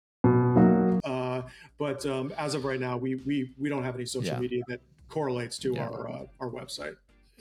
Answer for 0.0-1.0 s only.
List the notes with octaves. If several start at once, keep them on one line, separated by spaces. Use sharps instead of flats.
B2
F#3 A#3 D#4 F#4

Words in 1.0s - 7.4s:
Sure. Uh, but um, as of right now, we we we don't have any social yeah. media that correlates to yeah. our uh, our website.